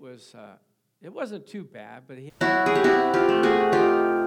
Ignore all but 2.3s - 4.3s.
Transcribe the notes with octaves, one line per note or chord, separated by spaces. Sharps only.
F#3 E4 F#4
G#4
G4
C3 E4 F#4
F4 G4
A3
F#4 G#4
D#4 F4 G4